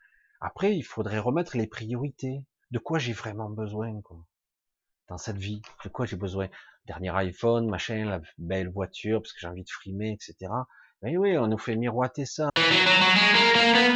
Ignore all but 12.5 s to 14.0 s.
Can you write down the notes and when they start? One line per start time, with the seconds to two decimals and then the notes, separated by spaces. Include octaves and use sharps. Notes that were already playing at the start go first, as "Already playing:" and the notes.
12.57 E3
12.72 F#3
12.87 F#3
13.02 F#3
13.16 G#3
13.35 A#3
13.55 A#3
13.75 B3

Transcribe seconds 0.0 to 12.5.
après, il faudrait remettre les priorités. De quoi j'ai vraiment besoin, quoi? Dans cette vie De quoi j'ai besoin? Dernier iPhone, machin, la belle voiture, parce que j'ai envie de frimer, etc. Mais oui, on nous fait miroiter ça.